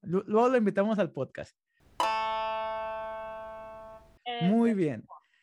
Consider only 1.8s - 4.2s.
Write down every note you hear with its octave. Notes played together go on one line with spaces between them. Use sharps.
A3 B5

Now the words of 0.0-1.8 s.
Luego lo invitamos al podcast.